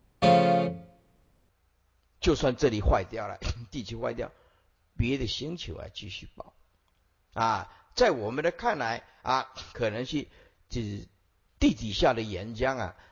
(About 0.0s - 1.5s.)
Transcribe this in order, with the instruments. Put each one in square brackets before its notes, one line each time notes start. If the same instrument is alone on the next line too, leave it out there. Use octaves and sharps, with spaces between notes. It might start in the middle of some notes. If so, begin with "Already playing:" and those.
[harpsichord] C#3 F3 A3 C#4 F4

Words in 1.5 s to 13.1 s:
就算这里坏掉了，地球坏掉，别的星球啊继续爆啊，在我们的看来啊，可能是就是地底下的岩浆啊，